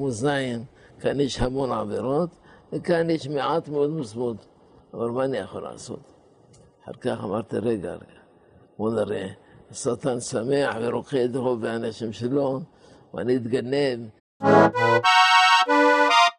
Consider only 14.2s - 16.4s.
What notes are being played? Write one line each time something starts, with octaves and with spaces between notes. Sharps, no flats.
E2 A2 E3 G#3 C#4
A#2 B4
F#5 A#5 C#6 E6 G6
D4 B4
F5 A#5 C6 D6 D#6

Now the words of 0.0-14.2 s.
מאזניים, כאן יש המון עבירות, וכאן יש מעט מאוד מסמות. אבל מה אני יכול לעשות? אחר כך אמרתי, רגע, רגע, בוא נראה, השטן שמח ורוקד רוב באנשים שלו, ואני אתגנב